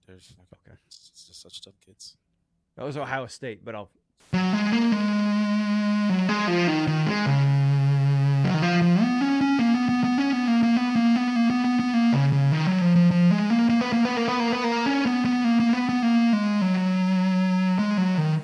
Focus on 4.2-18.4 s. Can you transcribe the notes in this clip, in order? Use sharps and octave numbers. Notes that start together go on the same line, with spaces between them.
F#3
G#3
A#3
G#3
F#3
G#3
F3
D#3
D#3
G#3
C#3
F#3
D#3
F3
F3
B3
C#4
C#4
A#3
B3
B3
B3
C#4
B3
A#3
A#3
B3
A#3
B3
A#3
B3
B3
B3
A#3
C#3
C#3
D#3
F#3
F3
F3
F3
G#3
A#3
A#3
B3
A#3
B3
A#3
B3
A#3
B3
A#3
C#4
B3
B3
A#3
A#3
B3
B3
A#3
G#3
F#3
G#3
F#3
D#3